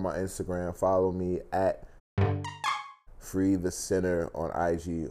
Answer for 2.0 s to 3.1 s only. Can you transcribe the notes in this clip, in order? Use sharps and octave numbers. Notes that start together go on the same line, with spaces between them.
G2 D3
A#5
G#5 C6 C#6